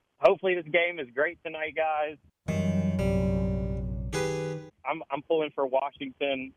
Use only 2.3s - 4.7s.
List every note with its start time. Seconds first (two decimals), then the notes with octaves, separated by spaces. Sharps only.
2.48 F#2 D#3 E3 G3
2.99 A#1 C3 G3
4.13 D#3 G4 G#4 B4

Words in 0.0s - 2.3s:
hopefully this game is great tonight, guys.